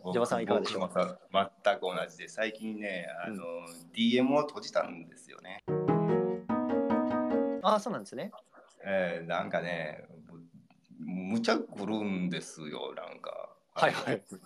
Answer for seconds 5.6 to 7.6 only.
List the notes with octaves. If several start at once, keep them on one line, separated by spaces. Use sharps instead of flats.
D#3 F#3
E3 G#3
F#3 A#3
B3 D#4
A#3 C#4
B3 D#4
B3 D#4
A#3 C#4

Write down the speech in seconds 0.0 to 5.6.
ジャバさんいかがでしょう？全く同じで、最近ね、あの、DM を閉じたんですよね。